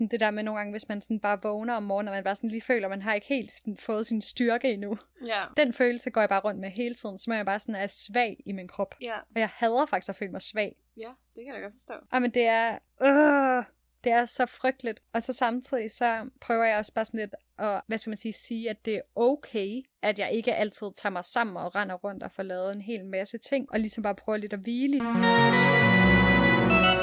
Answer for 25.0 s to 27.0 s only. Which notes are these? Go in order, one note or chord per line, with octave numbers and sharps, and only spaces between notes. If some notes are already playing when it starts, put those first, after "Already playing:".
Already playing: A#3
F#3
A#4
C#3
B4
F#3
A#2
C2
C2
C2
F#3 E5
F#5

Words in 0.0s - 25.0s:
Det der med nogle gange, hvis man sådan bare vågner om morgenen, og man bare sådan lige føler, at man har ikke helt sådan fået sin styrke endnu. Ja. Den følelse går jeg bare rundt med hele tiden, så jeg bare sådan er svag i min krop. Ja. Og jeg hader faktisk at føle mig svag. Ja, det kan jeg da godt forstå. Ej, men det er... Øh, det er så frygteligt. Og så samtidig så prøver jeg også bare sådan lidt at, hvad skal man sige, sige, at det er okay, at jeg ikke altid tager mig sammen og render rundt og får lavet en hel masse ting, og ligesom bare prøver lidt at hvile i